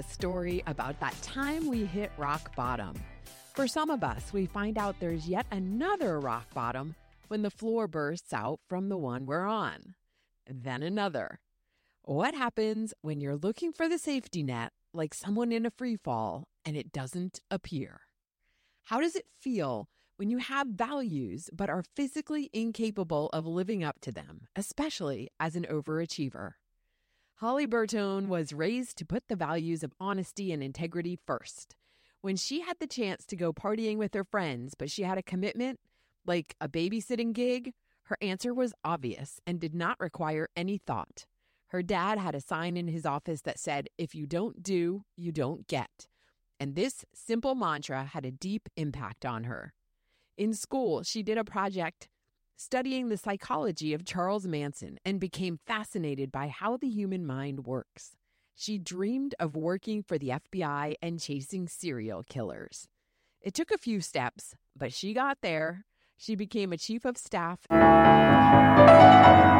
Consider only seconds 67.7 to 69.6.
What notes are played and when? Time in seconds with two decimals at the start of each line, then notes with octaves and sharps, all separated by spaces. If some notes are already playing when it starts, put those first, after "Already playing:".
Already playing: D2 E3 E5
67.81 D2
68.05 D2
68.28 G#1
68.52 G#1
68.77 G#1 D5
68.88 E5
69.00 G#1 F#5
69.12 F#5
69.23 F#1 F#5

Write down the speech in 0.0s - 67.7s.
story about that time we hit rock bottom. For some of us, we find out there's yet another rock bottom when the floor bursts out from the one we're on. Then another. What happens when you're looking for the safety net like someone in a free fall and it doesn't appear? How does it feel when you have values but are physically incapable of living up to them, especially as an overachiever? Holly Bertone was raised to put the values of honesty and integrity first. When she had the chance to go partying with her friends, but she had a commitment, like a babysitting gig, her answer was obvious and did not require any thought. Her dad had a sign in his office that said, If you don't do, you don't get. And this simple mantra had a deep impact on her. In school, she did a project studying the psychology of Charles Manson and became fascinated by how the human mind works. She dreamed of working for the FBI and chasing serial killers. It took a few steps, but she got there. She became a chief of staff